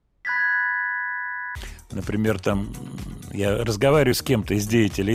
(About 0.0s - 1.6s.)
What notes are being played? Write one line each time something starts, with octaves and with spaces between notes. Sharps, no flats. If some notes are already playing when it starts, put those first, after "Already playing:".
B5 F#6 G#6 A6 B6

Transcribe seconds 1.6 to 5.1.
Например, там я разговариваю с кем-то из деятелей